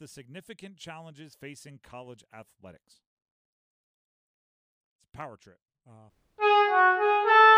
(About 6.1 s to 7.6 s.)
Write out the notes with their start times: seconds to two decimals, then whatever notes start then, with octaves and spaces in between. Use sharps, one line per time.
6.41 G#4
6.69 F#4
6.98 G#4
7.26 A4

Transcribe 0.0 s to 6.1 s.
the significant challenges facing college athletics. It's a power trip. Uh